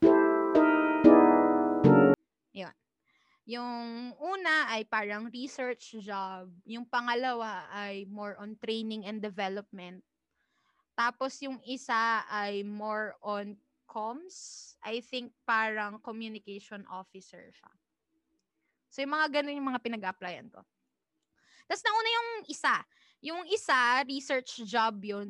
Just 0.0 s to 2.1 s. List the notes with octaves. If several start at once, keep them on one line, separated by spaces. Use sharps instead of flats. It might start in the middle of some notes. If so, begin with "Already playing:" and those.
E4 G4 A4 C5
D#4 A#4 D#5 E5
B3 D#4 E4 G#4 D5
C#3 F#3 A#3 D4 A4 A#4